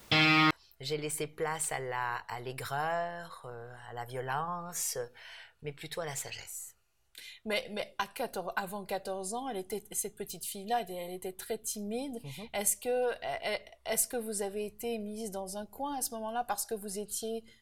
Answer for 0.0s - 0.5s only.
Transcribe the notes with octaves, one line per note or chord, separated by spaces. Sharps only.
D#3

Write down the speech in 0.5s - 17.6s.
j'ai laissé place à la à l'aigreur, euh, à la violence, mais plutôt à la sagesse. Mais, mais à 14, avant 14 ans, elle était, cette petite fille-là, elle, était très timide. Mhm. Est-ce que, est-ce que vous avez été mise dans un coin à ce moment-là parce que vous étiez